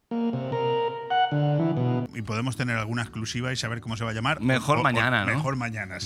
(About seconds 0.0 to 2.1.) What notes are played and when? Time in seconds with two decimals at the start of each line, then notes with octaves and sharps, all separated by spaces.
0.11 A#3
0.33 C3
0.52 A#4
1.10 F#5
1.31 D3
1.59 E3
1.77 B2